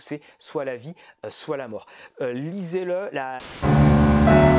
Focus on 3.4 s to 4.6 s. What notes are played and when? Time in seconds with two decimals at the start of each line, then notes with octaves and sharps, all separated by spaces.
3.63 E1 D2 D3
4.26 E2 D3 F#3 E5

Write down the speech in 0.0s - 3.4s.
c'est soit la vie, euh, soit la mort. Euh, lisez-le,